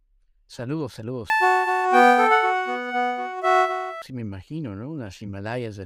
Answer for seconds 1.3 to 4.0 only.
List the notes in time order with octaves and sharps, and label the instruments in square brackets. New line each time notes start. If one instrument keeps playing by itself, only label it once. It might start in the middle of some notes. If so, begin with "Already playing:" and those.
Already playing: [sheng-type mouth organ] A5
F#4
F#4
B3 G5
A4
F#5
F#4
B3
B3
F#4
F#4 E5
F#4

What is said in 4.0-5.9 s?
sí me imagino, ¿no? Unas Himalayas de